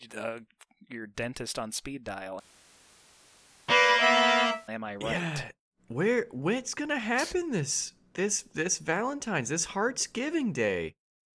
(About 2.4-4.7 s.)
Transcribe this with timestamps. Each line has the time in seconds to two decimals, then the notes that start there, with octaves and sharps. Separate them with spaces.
3.70 A#3 B4 D5
4.01 B3 E5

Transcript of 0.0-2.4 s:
uh, your dentist on speed dial.